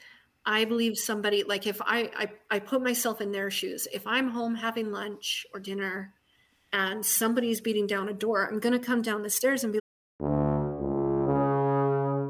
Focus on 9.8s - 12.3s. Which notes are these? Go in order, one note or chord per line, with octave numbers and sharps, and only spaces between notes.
D2
C#2
C#3